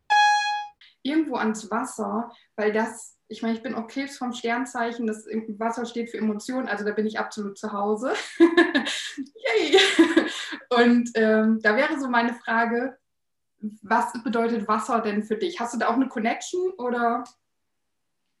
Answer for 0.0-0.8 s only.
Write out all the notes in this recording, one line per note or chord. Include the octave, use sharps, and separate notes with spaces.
G#5